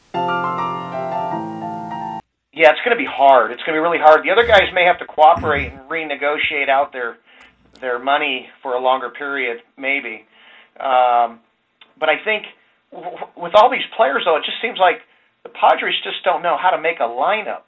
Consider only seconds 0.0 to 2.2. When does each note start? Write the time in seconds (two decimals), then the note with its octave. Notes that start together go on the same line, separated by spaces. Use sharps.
0.14 C3 F3 F5 A5
0.28 D6 F6
0.44 C6 E6
0.58 A#5 D6
0.92 E5 G5
1.12 F5 A5
1.31 A2 E3 G5 A#5
1.61 F5 A5
1.91 G5 A#5
2.01 A5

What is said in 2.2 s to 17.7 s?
Yeah, it's going to be hard. It's going to be really hard. The other guys may have to cooperate and renegotiate out their their money for a longer period, maybe. Um, but I think w- with all these players, though, it just seems like the Padres just don't know how to make a lineup.